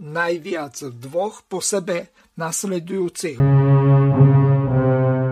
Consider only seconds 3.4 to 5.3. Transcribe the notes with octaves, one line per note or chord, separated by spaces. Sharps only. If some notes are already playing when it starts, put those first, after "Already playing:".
Already playing: C#3
C#3
C3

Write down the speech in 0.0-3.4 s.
najviac v dvoch po sebe nasledujúcich